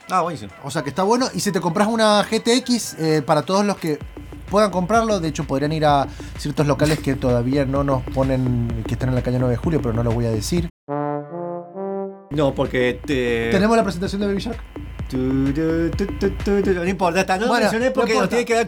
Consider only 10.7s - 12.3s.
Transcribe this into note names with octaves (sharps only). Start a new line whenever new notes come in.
D3
F3
G3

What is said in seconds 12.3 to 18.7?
No, porque te. Tenemos la presentación de Baby Shark. Tu, tu, tu, No importa, esta no Bueno, mencioné porque no nos tiene que dar